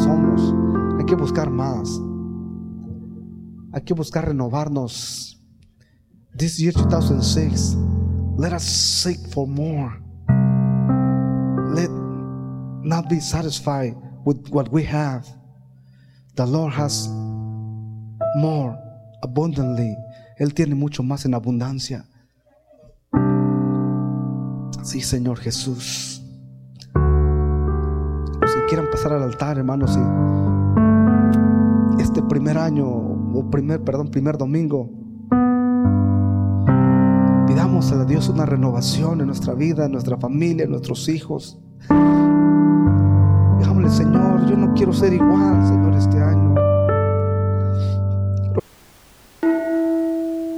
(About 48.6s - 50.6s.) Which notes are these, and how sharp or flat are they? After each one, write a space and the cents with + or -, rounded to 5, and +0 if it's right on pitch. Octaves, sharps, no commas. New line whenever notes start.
E4 -10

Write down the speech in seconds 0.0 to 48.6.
somos. Hay que buscar más. Hay que buscar renovarnos. This year 2006, let us seek for more. Let not be satisfied with what we have. The Lord has more abundantly. Él tiene mucho más en abundancia. Sí, Señor Jesús. Si quieran pasar al altar, hermanos, y este primer año, o primer, perdón, primer domingo, pidamos a Dios una renovación en nuestra vida, en nuestra familia, en nuestros hijos. Digámosle, Señor, yo no quiero ser igual, Señor, este año. Quiero